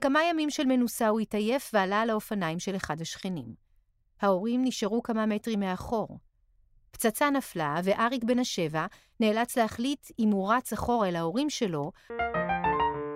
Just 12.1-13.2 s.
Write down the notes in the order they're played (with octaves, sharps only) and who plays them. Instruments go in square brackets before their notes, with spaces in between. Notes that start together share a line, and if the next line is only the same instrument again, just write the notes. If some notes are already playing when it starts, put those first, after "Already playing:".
Already playing: [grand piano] A#3
F5
F3 D#5
G5
D3 A5
C6
A#5
D3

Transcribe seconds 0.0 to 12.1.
כמה ימים של מנוסה הוא התעייף ועלה על האופניים של אחד השכנים. ההורים נשארו כמה מטרים מאחור. פצצה נפלה, ואריק בן השבע נאלץ להחליט אם הוא רץ אחורה אל ההורים שלו,